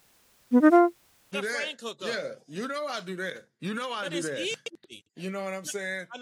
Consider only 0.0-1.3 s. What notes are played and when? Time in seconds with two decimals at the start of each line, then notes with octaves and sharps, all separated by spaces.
0.52 B3
0.61 D#4
0.71 F4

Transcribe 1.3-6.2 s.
do that. Yeah, you know I do that. You know I but do that. Easy. You know what I'm saying? And